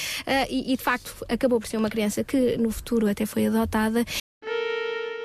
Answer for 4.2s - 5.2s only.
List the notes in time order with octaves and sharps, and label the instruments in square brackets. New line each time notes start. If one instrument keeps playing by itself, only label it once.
[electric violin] A4 A#4